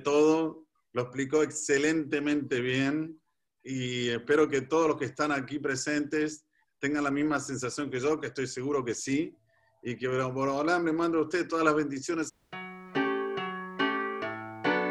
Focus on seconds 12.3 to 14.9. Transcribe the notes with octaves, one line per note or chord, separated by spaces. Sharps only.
F#3
A3 C#4 G4
F#3
A3 C#4 G4
A2
F#3 B3 D4 A4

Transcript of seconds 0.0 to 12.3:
todo, lo explicó excelentemente bien y espero que todos los que están aquí presentes tengan la misma sensación que yo, que estoy seguro que sí, y que Borobalán me mande a usted todas las bendiciones